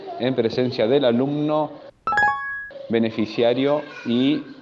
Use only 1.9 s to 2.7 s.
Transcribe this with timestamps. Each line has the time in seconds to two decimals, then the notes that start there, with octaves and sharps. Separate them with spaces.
2.07 E6
2.12 G#5
2.17 G#6
2.23 G#5
2.28 C#6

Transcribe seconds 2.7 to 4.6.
beneficiario y